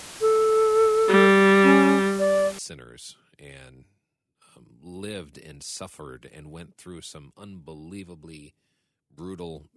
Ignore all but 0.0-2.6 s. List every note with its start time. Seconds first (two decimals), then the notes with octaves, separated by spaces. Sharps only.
0.21 A4
1.08 G3
1.64 C#4
2.19 D5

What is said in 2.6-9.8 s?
sinners and um, lived and suffered and went through some unbelievably brutal,